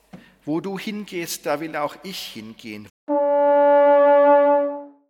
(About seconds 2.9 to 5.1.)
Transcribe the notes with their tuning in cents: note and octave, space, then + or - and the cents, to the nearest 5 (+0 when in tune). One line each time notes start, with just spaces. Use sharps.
D4 -40